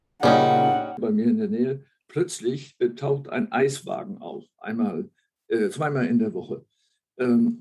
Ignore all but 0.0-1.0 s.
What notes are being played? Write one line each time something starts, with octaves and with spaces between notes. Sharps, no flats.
A#2 C#3 G3 C#4 D#4 F4 F#5